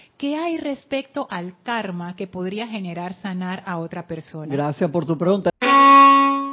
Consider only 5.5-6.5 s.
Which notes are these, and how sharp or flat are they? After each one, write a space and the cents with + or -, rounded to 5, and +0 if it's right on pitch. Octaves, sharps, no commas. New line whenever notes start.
C#4 -10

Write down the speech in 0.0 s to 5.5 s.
¿Qué hay respecto al karma que podría generar sanar a otra persona? Gracias por tu pregunta.